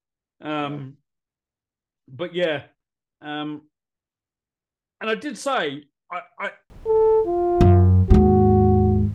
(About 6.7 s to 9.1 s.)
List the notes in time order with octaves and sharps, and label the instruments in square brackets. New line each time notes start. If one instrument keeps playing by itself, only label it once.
[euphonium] A4
F4
[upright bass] F#2
[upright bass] D#2 G#2 [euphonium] F#4